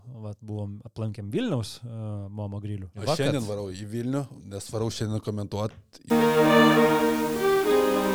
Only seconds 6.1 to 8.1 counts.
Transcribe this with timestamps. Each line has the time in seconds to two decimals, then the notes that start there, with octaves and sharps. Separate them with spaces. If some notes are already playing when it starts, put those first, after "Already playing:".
Already playing: D#3 A#3 D#4
6.21 A#4
6.50 D5
6.79 A#4
7.38 G4
7.66 G3 C4 D#4 G#4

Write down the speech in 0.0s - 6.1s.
vat, buvom aplankėm Vilniaus uh, Momo grilių. Aš šiandien varau į Vilnių, nes varau šiandien komentuoti.